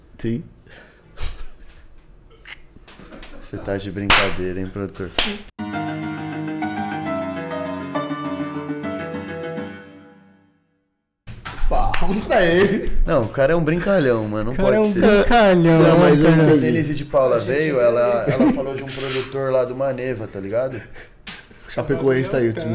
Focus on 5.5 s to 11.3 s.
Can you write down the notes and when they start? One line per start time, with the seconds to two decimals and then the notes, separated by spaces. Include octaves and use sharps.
5.59 G#2
5.73 D#3 F5
5.88 D#3
6.03 G#2
6.17 D#3
6.32 D#3
6.47 D#3
6.62 G#2 F#5
6.77 G#2 G5
6.91 D#3 G5
7.06 F#2 E5
7.21 F#2
7.36 E3
7.51 F#2 D#5
7.65 F#2
7.80 C#3
7.94 D3 D5
8.10 D3
8.24 F#2
8.40 D3
8.54 D3
8.69 D3
8.83 G2 E5
8.99 E3
9.14 G2
9.28 E3
9.43 E3
9.57 G2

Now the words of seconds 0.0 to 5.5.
Sim. Você tá de brincadeira, hein, produtor?